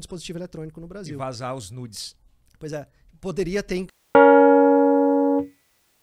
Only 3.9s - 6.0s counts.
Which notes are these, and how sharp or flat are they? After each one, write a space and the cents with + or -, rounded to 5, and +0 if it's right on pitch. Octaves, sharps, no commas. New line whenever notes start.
C#4 +20 A#4 +20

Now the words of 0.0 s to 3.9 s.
dispositivo eletrônico no e Brasil. vazar os nudes. Pois é, poderia ter